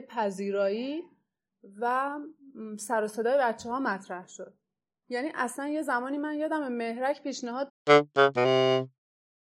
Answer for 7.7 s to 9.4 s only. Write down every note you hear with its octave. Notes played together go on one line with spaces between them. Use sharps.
D3
C#3
B2
C3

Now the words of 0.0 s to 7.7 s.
پذیرایی و سر و صدای بچه ها مطرح شد. یعنی اصلا یه زمانی من یادم مهرک پیشنهاد